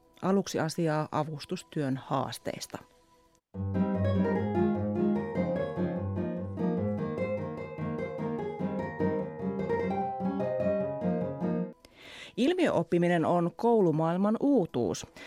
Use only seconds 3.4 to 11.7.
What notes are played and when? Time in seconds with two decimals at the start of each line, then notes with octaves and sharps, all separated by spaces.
3.54 G2
3.74 G3 C4 D#4
3.94 G2 D#5
4.04 C#5
4.15 G3 C4 D#4
4.24 A#4
4.35 G#2 G#4
4.55 D#3 G#3 D#4 F4
4.75 G#2 D#4
4.95 D#3 G#3 D#4 F4
5.15 D#2 A#4
5.35 C#3 F3 C4 D#4 C5
5.56 D#2 C#5
5.76 C#3 F3 C4 D#4
5.96 G2
6.16 F3 A#3 D#4
6.36 G2
6.57 F3 A#3 D#4
6.77 G#2
6.97 D#3 A#3
7.17 G#2 C5
7.37 D#3 A#3 A#4
7.57 D#2 C5
7.78 D#3 A#3
7.98 D#2 C5
8.18 D#3 A#3 A#4
8.38 D#2 G#4
8.59 D#3 G3 C4 D#4
8.79 D#2 A#4
8.99 D#3 G3 C4 D#4 A#4
9.19 D#2
9.39 C#3 G3
9.59 D#2 C5
9.69 A#4
9.79 C#3 G3 C5
9.90 G5
10.00 C3
10.20 G3 C#4
10.40 C3 D#5
10.60 G3 C#4 D#5
10.80 C#3
11.01 F3 A#3 D#4
11.21 C#3
11.40 F3 A#3 D#4